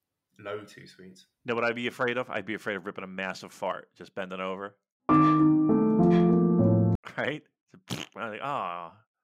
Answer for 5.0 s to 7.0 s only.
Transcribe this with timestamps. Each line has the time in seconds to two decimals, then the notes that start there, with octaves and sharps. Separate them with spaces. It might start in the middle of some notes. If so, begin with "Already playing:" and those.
5.09 D#3 D6
5.40 D#3
5.69 A3
5.99 F3
6.29 A#3
6.59 A2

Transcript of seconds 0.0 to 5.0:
low two sweets. know what I'd be afraid of? I'd be afraid of ripping a massive fart, just bending over,